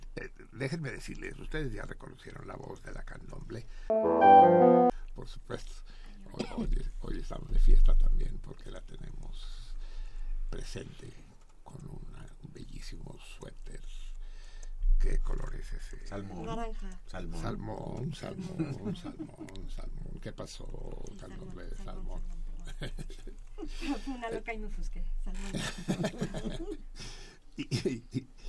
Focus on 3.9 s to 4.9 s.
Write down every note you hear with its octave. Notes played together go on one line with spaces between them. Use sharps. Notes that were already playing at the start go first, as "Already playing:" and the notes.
Already playing: A3
E2
G2 G5
F3
B3